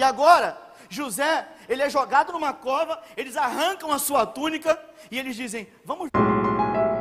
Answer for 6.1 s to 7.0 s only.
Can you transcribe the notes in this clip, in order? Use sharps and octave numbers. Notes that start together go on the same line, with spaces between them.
B1 A2 G#3 C6
C6
C6
G#5
E5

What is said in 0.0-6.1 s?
agora, José, ele é jogado numa cova, eles arrancam a sua túnica e eles dizem: Vamos